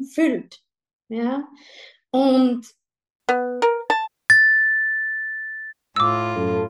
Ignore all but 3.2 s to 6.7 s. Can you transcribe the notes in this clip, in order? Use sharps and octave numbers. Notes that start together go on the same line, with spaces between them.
B3
A#4
A5
A6
A2 F4 D6 E6
F#2 A4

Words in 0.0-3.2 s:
füllt. Ja, und